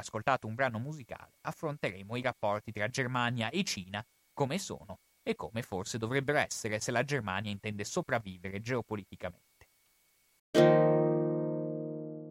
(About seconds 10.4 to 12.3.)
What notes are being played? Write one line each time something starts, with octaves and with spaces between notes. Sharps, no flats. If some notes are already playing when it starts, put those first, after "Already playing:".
D#3 F3 A#3 D#4